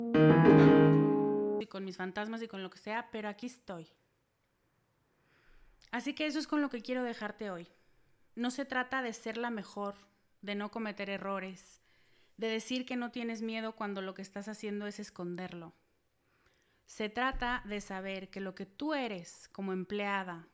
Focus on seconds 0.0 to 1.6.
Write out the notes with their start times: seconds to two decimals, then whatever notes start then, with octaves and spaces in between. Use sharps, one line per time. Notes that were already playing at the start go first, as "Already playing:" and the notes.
Already playing: A#3
0.14 D#3
0.30 E3
0.45 D#3 G#3 C#4 G#4
0.66 D#3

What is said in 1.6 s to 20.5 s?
y con mis fantasmas y con lo que sea, pero aquí estoy. Así que eso es con lo que quiero dejarte hoy. No se trata de ser la mejor, de no cometer errores, de decir que no tienes miedo cuando lo que estás haciendo es esconderlo. Se trata de saber que lo que tú eres como empleada,